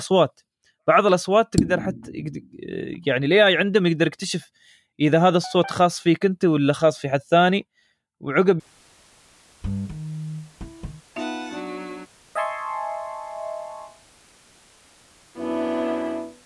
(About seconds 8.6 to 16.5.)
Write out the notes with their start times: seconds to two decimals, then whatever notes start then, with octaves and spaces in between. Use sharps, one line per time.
9.64 G2
9.89 D#3
10.61 E4
10.83 D#3
11.16 B3 D#4 F4 B4 E5 F#5 A5
11.52 F#3 D4
12.35 D#5 E5 G#5 A5 C6 C#6
15.37 F#2 B3 D4 E4